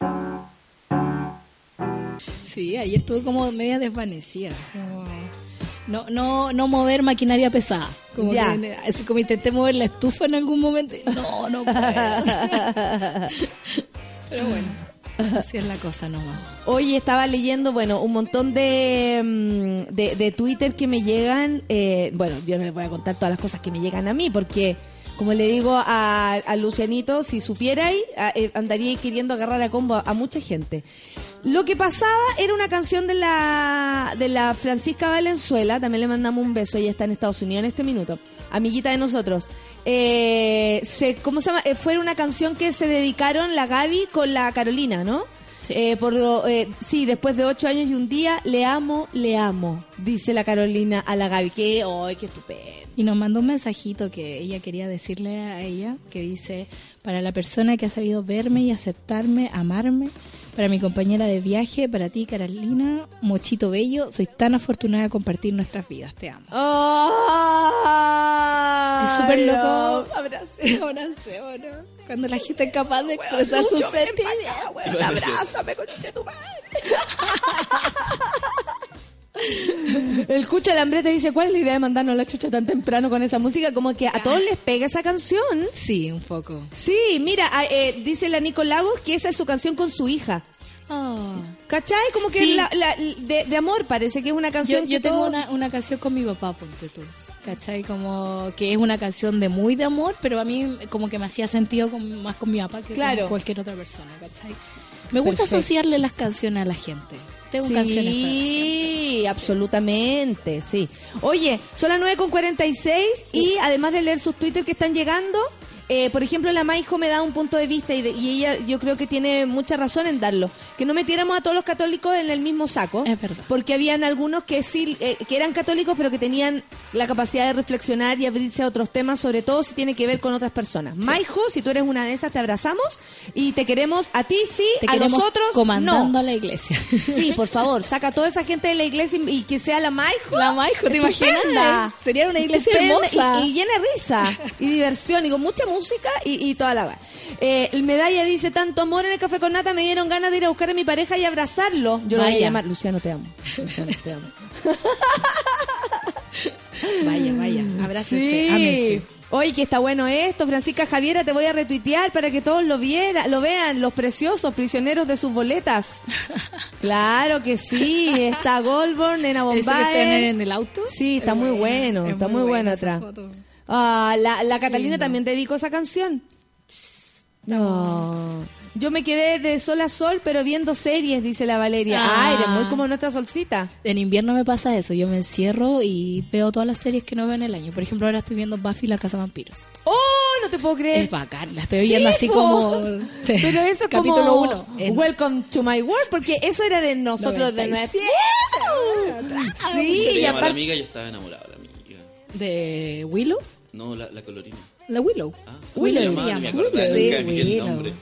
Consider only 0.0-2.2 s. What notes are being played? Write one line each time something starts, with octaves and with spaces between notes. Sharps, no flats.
D2 D3 F#3 C#4
D2 D3 F#3 C#4
E2 B2 G3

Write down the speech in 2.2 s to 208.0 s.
Sí, ayer estuve como media desvanecida. como- No, no, no mover maquinaria pesada. Como, Ya. que- así como intenté mover la estufa en algún momento. No, no puedo. Pero bueno, así es la cosa nomás. Hoy estaba leyendo, bueno, un montón de, mm, de, de Twitter que me llegan. eh, bueno, yo no les voy a contar todas las cosas que me llegan a mí, porque, como le digo a, Lucianito, si supierais, eh, andaría queriendo agarrar a combo a, a mucha gente. Lo que pasaba era una canción de la, de la Francisca Valenzuela, también le mandamos un beso, ella está en Estados Unidos en este minuto, amiguita de nosotros. Eh, se, ¿Cómo se llama? Eh, fue una canción que se dedicaron la Gaby con la Carolina, ¿no? Sí. Eh, por lo- eh, sí, después de ocho años y un día, le amo, le amo, dice la Carolina a la Gaby. Que, ¡ay, qué estupendo! Y nos mandó un mensajito que ella quería decirle a ella, que dice, para la persona que ha sabido verme y aceptarme, amarme, para mi compañera de viaje, para ti Carolina, Mochito Bello, soy tan afortunada de compartir nuestras vidas, te amo. ¡Ay, Es súper loco. no! Abrace, abrace, ¿no? Cuando la gente es capaz de expresar sus sentimientos. abrázame, conche tu madre. El Cucho Alambrete dice, ¿cuál es la idea de mandarnos la chucha tan temprano con esa música? Como que a todos les pega esa canción. Sí, un poco. Sí, mira, ah, eh, dice la Nico Lagos que esa es su canción con su hija. Ah. ¿Cachai? Como que Sí. la- la- de, de amor parece que es una Yo, canción yo que tengo todo- una, una canción con mi papá, ponte tú. ¿Cachai? Como que es una canción de muy de amor, pero a mí como que me hacía sentido con- más con mi papá que Claro. con cualquier otra persona, ¿cachai? Me gusta Perfecto. asociarle las canciones a la gente. Tengo canciones Sí, absolutamente, sí. Oye, son las 9 con 46 y además de leer sus Twitter que están llegando, eh, por ejemplo, la Maijo me da un punto de vista y, de- y ella yo creo que tiene mucha razón en darlo. Que no metiéramos a todos los católicos en el mismo saco. Es verdad. Porque habían algunos que sí, eh, que eran católicos, pero que tenían la capacidad de reflexionar y abrirse a otros temas, sobre todo si tiene que ver con otras personas. Maijo, si tú eres una de esas, te abrazamos y te queremos a ti sí, Te a nosotros comandando no. a la iglesia. Sí, por favor, saca a toda esa gente de la iglesia y, y que sea la Maijo. La Maijo, ¿te Estupenda. imaginas? Sería una iglesia Estupenda hermosa. Y, y llena de risa y diversión y con mucha música y, y toda la va. Eh, el medalla dice, tanto amor en el café con nata me dieron ganas de ir a buscar a mi pareja y abrazarlo. Yo lo voy a llamar, Luciano te amo. Luciano te amo. Vaya, vaya, abrácense, Sí. ámense. Oye, que está bueno esto, Francisca Javiera, te voy a retuitear para que todos lo viera, lo vean, los preciosos prisioneros de sus boletas. claro que sí, está Goldborn, Nena ¿Ese que Bombay. está en el auto? Sí, está Es muy buena, bueno, es está muy, buena esa atrás. foto. Ah, la, la Catalina Lindo. también dedicó esa canción. No. Yo me quedé de sol a sol, pero viendo series, dice la Valeria. Ah. Ah, eres muy como nuestra solcita. En invierno me pasa eso, yo me encierro y veo todas las series que no veo en el año. Por ejemplo, ahora estoy viendo Buffy la Casa de Vampiros. ¡Oh! No te puedo creer. Es bacán, la estoy viendo Sí, así po. como... Pero eso es capítulo como uno. En- Welcome to my world, porque eso era de nosotros, de nuestra... 97. Sí, y aparte... amiga y yo estaba enamorado de la amiga. ¿De Willow? No, la, la colorina. La Willow. Ah, Willow llama. Ni me Sí, Willow.